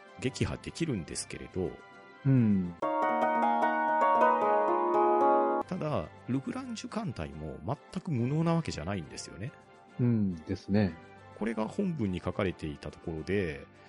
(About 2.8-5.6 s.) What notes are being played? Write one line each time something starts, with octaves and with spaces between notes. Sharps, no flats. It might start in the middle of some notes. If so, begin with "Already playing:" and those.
D#4 C#5 F5
D#5 F#5
A#3
D#5 F#5
A#3
F5 G#5
D#4 F#5 A#5
D#4
C#5 F5
A#3
B4 D#5
G#3
F4
G#3
C#4